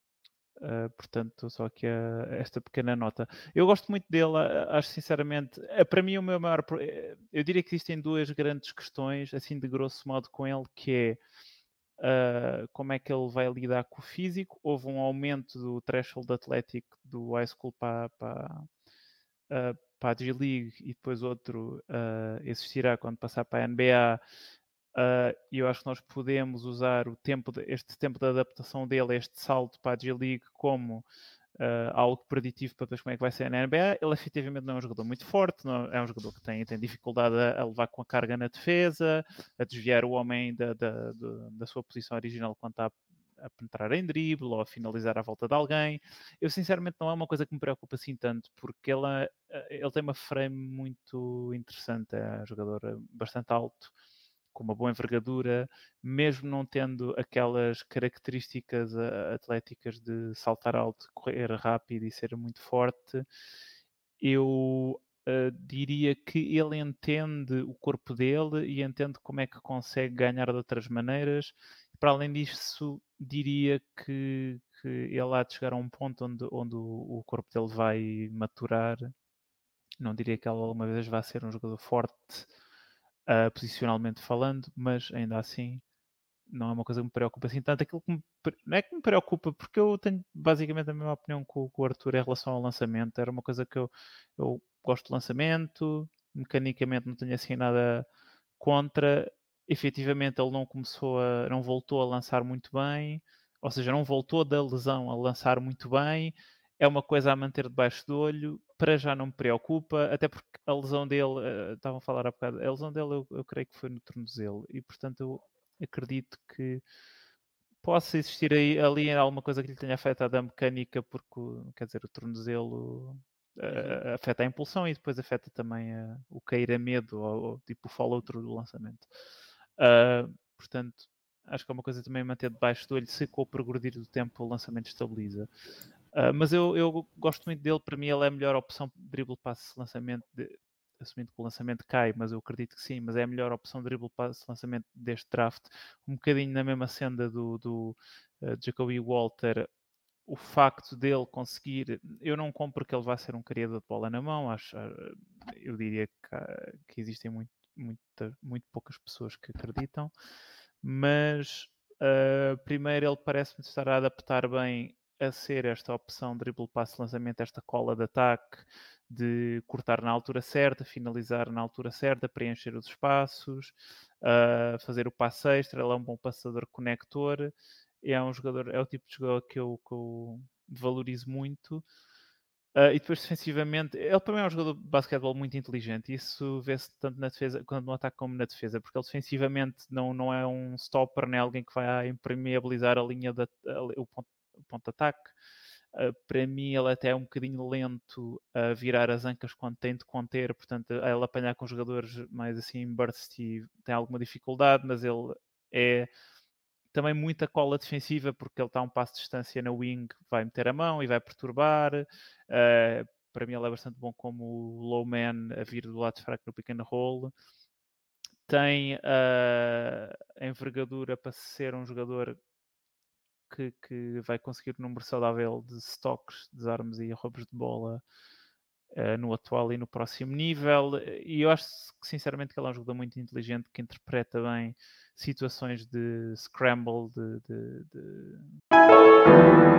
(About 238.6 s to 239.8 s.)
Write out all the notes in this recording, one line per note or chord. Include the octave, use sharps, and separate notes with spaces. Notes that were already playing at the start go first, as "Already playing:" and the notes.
E4 G#5
A4 C#5
D#2 E3 F3 G3 B3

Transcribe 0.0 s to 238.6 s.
Uh, portanto, só aqui uh, esta pequena nota. Eu gosto muito dele, uh, acho sinceramente, para mim o meu maior. Eh, eu diria que existem duas grandes questões, assim de grosso modo, com ele, que é como é que ele vai lidar com o físico. Houve um aumento do threshold atlético do high school para, para, para a G-League e depois outro existirá quando passar para a NBA Uh, e eu acho que nós podemos usar o tempo de, este tempo de adaptação dele, este salto para a G-League, como uh, algo preditivo para depois como é que vai ser na NBA. Ele efetivamente não é um jogador muito forte, não, é um jogador que tem, tem dificuldade a, a, levar com a carga na defesa, a desviar o homem da, da, da, da sua posição original quando está a penetrar em drible ou a finalizar à volta de alguém. Eu sinceramente não é uma coisa que me preocupa assim tanto, porque ele, ele tem uma frame muito interessante, é um jogador bastante alto, com uma boa envergadura, mesmo não tendo aquelas características eh, atléticas de saltar alto, correr rápido e ser muito forte, eu uh, diria que ele entende o corpo dele e entende como é que consegue ganhar de outras maneiras. Para além disso, diria que, que ele há de chegar a um ponto onde, onde o, o corpo dele vai maturar. Não diria que ele alguma vez vai ser um jogador forte, uh, posicionalmente falando, mas ainda assim não é uma coisa que me preocupa assim tanto. Aquilo que me, não é que me preocupa, porque eu tenho basicamente a mesma opinião com, com o Arthur em relação ao lançamento. Era uma coisa que eu, eu gosto de lançamento, mecanicamente não tenho assim nada contra efetivamente ele não começou a, não voltou a lançar muito bem, ou seja, não voltou da lesão a lançar muito bem, é uma coisa a manter debaixo do olho, para já não me preocupa, até porque a lesão dele, uh, estavam a falar há bocado, a lesão dele eu, eu creio que foi no tornozelo, e portanto eu acredito que possa existir aí, ali alguma coisa que lhe tenha afetado a mecânica, porque, quer dizer, o tornozelo uh, afeta a impulsão e depois afeta também uh, o cair a medo ou, ou tipo o follow-through do lançamento. Uh, portanto, acho que é uma coisa também manter debaixo do olho, se com o progredir do tempo o lançamento estabiliza. Uh, mas eu, eu gosto muito dele, para mim ele é a melhor opção de dribble passe lançamento, de, assumindo que o lançamento cai, mas eu acredito que sim, mas é a melhor opção de dribble passe lançamento deste draft, um bocadinho na mesma senda do, do uh, Jacoby Walter, o facto dele conseguir, eu não compro que ele vá ser um criador de bola na mão, acho, eu diria que, que existem muito muita, muito poucas pessoas que acreditam, mas uh, primeiro ele parece-me estar a adaptar bem a ser esta opção dribble passe lançamento, esta cola de ataque, de cortar na altura certa, finalizar na altura certa, preencher os espaços, uh, fazer o passe extra, ele é um bom passador conector, é um jogador, é o tipo de jogador que eu, que eu valorizo muito. Uh, e depois defensivamente, ele também é um jogador de basquetebol muito inteligente. Isso vê-se tanto na defesa, quando no ataque como na defesa, porque ele defensivamente não, não é um stopper, nem alguém que vai impermeabilizar a linha da, a, o, ponto, ponto de ataque. Uh, para mim, ele até é um bocadinho lento a virar as ancas quando tem de conter, portanto, ele apanhar com jogadores mais assim burst e tem alguma dificuldade, mas ele é também muita cola defensiva, porque ele está a um passo de distância na wing, vai meter a mão e vai perturbar. Uh, para mim, ele é bastante bom como low man a vir do lado fraco no pick and roll. Tem uh, a envergadura para ser um jogador que, que vai conseguir um número saudável de stocks, desarmes e roubos de bola uh, no atual e no próximo nível. E eu acho que, sinceramente, que ele é um jogador muito inteligente que interpreta bem situações de scramble, de, de, de,